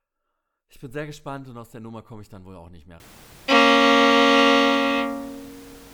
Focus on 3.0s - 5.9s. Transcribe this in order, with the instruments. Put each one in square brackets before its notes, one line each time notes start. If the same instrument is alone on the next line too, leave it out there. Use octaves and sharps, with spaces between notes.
[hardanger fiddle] A#3 C#4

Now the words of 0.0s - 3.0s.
ich bin sehr gespannt und aus der Nummer komme ich dann wohl auch nicht mehr